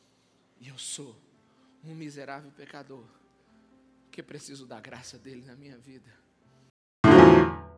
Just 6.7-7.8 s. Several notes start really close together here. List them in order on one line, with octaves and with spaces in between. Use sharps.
A2 D3 F#3 F3 E2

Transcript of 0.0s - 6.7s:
E eu sou um miserável pecador que preciso da graça dele na minha vida.